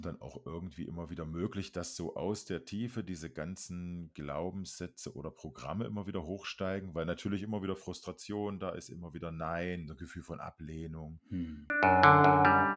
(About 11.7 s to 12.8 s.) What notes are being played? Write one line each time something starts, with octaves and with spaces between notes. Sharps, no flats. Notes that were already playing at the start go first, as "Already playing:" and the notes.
Already playing: D4
F#2
D3
F#2
G3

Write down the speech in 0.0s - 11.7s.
dann auch irgendwie immer wieder möglich, dass so aus der Tiefe diese ganzen Glaubenssätze oder Programme immer wieder hochsteigen, weil natürlich immer wieder Frustration da ist, immer wieder Nein, ein Gefühl von Ablehnung, Mhm.